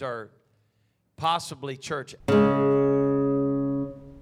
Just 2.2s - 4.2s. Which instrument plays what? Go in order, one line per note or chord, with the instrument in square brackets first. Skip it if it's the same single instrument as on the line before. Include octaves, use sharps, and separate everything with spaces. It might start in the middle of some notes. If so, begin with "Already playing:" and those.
[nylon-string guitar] C#3 G#3